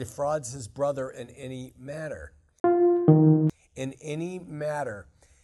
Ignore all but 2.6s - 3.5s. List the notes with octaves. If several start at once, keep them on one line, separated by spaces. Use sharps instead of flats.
F4
D#3